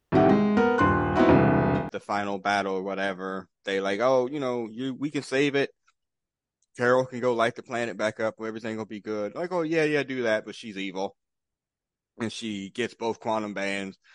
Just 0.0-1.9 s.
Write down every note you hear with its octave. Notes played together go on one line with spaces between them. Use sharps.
C2 A2 C3 D#3 G4 F#5
G#3
B3 A#4
D#1 G2 C6 F#6
B3 C4 D#4 E4 F#4
E1 C2 D3